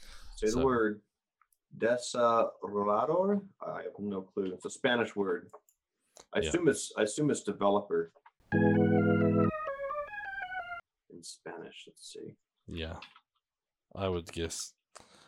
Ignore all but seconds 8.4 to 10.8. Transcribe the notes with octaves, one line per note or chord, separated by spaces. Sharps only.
G#2 E3 G#3 B3 G#5
F#5
F5
E5
D#5
C#5
D5
G#5
G5
F#5
F5